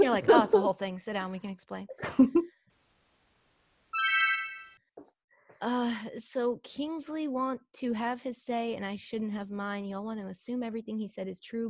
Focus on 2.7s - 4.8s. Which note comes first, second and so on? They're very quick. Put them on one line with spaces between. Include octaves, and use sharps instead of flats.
E6 G6 C#7 B6 E7